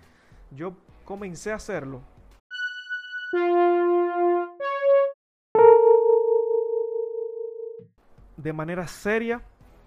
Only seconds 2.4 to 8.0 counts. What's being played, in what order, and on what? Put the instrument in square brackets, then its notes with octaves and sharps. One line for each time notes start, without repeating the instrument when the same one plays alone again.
[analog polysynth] F#6
F4
C#5
[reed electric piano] A4 A#4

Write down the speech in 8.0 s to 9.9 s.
de manera seria